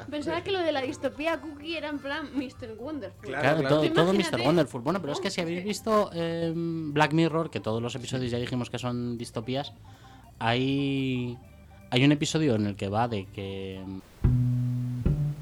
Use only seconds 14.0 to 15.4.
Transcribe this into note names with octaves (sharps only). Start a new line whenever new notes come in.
B2
D3